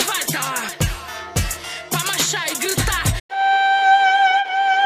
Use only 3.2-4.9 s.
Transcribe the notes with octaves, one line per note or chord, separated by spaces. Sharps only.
G5
G5